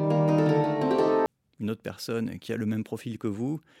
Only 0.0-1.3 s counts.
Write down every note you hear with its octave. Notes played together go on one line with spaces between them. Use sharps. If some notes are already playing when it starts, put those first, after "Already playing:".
Already playing: D#3 G3
A#3
D#4 A#4
A4
D3 A#4
A3
C4
G4
D#4 A4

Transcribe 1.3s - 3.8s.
une autre personne qui a le même profil que vous